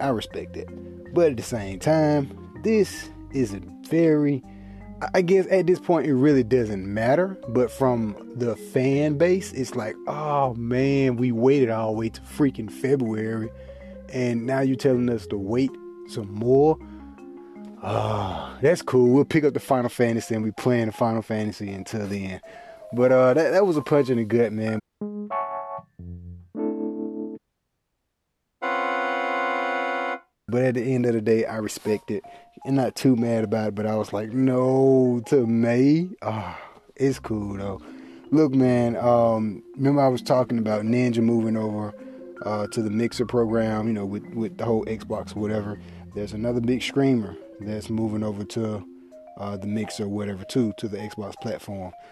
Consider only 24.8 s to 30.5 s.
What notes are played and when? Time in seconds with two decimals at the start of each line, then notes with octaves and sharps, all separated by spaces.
25.01 G#3
25.30 C#5 E5 F#5 G#5 A5 C#6
25.99 F2
26.55 A3 C4 D4 E4 A4
28.62 C4 C#4 F4 B4 F5 F#5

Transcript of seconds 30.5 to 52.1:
But at the end of the day, I respect it and not too mad about it. But I was like, no to May. Ah, oh, it's cool though. Look, man. Um, remember I was talking about Ninja moving over uh, to the Mixer program. You know, with with the whole Xbox, or whatever. There's another big screamer that's moving over to uh, the Mixer, whatever, too, to the Xbox platform.